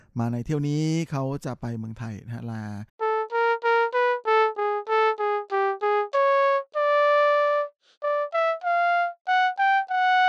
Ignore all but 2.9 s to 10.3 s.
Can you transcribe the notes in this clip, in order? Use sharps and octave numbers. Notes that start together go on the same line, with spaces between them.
A4
A#4
A#4
B4
A4
G#4
A4
G#4
G4
G#4
C#5
D5
D5
E5
F5
F#5
G5
F#5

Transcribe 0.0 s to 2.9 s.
มาในเที่ยวนี้เขาจะไปเมืองไทยนะฮะละ